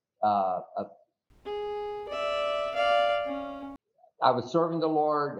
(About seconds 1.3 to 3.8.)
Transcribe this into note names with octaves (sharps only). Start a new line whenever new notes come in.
G#4
D5 E5
D5 F5
C#4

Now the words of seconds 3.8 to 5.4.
I was serving the Lord.